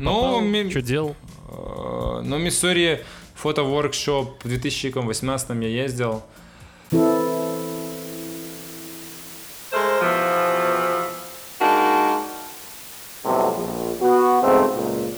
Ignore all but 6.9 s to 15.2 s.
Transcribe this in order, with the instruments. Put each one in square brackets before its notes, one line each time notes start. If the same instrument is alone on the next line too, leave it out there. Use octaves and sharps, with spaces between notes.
[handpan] E3 C4 E4 A4
[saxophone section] G#3 A3 A#4 C5
E2 B2 E3 F3
G#3 A#3 D4 D#4 F#4
[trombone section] F2 A2 C3 F#3 G3 B3
A#1
B3 F#4
F2 G#2 C#3 A3 B3 C4
C#2 A#2